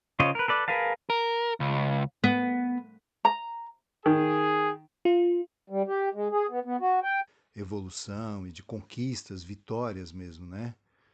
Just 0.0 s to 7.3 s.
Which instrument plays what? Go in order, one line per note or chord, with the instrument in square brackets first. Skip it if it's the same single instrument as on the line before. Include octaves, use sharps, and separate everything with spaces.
[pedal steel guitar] C#3 F4 C5 C#5 D#5
A#4 B4
A4 B4 D5
G#4 A#4 B4 F5 A5
[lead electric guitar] A#4
C#2
[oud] B3
[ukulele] A#5
[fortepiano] D#3 [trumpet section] G#4
[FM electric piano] F4
[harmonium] G3
G4
G#3
G#4
B3
B3
F#4
G5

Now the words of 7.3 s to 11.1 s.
evolução e de conquistas, vitórias mesmo, né?